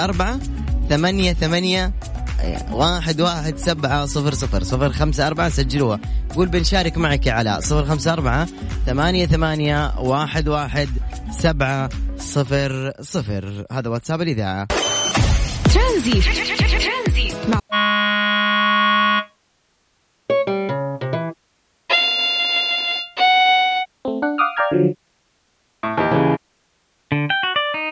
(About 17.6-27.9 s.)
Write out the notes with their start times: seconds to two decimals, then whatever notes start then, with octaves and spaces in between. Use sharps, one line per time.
17.72 G#3 C#6
20.30 C#5
20.47 G3
20.69 C#3
21.01 C3
21.13 E3
21.90 F5
23.17 F#5
24.05 A3 C4
24.22 D4 F#5
24.38 F5 F#5 D6 D#6 F6
24.57 D5 F5 G5 A#5 F6 G#6
24.71 D3 F3 F#3
25.83 A2
25.97 D#2 E3 G4
26.11 C#3 E3
27.12 D3
27.30 G5
27.43 F#4
27.56 D5
27.74 D#4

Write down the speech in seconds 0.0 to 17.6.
أربعة ثمانية ثمانية واحد واحد سبعة صفر صفر. صفر خمسة أربعة سجلوها. قول بنشارك معك علاء صفر خمسة أربعة ثمانية ثمانية واحد واحد سبعة صفر صفر. هذا واتساب الإذاعة. ترانزيت مع